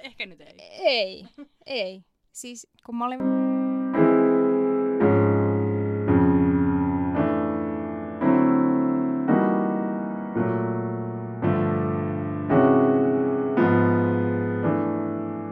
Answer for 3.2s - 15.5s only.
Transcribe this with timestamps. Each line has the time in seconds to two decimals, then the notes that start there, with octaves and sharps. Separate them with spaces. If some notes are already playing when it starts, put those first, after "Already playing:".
Already playing: G3 C4 D#4 G4
3.94 E3 G#3 C4 E4
5.00 G#2 F3 G#3 C#4
6.07 F2 C#3 F3
7.15 E3 A3 D4
8.21 D3 F#3 A3 C4 E4
9.28 E3 G3 A#3 D#4 F#4
10.35 A#2 F#3 A3
11.42 G2 D3 F3 A3
12.49 C3 E3 G#3 C#4 F#4
13.57 G#2 F3 G#3 B3
14.63 E3 A3 D4